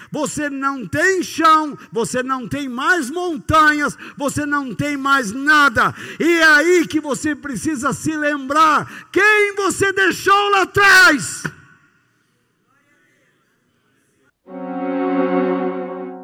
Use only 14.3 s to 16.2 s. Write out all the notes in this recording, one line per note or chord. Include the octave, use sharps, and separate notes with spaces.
F#3 C4 C#4 F#4